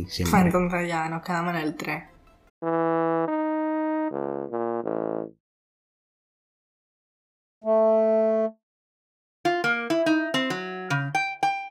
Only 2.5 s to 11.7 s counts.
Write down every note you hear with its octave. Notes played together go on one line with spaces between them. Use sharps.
E3
D#4
C#2
A#2
A1
A3
F4
A#3
E4
D#4
C4
F#3
C#3
G5
G5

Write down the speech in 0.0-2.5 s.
Pues siempre. entonces ya nos quedamos en el 3.